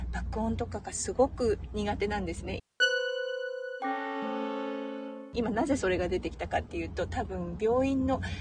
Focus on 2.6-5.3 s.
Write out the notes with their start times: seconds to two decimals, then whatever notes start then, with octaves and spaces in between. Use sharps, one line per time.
2.80 B4 C5 F#6
3.82 C#4 A4 G5 D6 A#6
4.22 A3 C5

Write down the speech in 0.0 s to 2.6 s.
爆音とかがすごく苦手なんですね。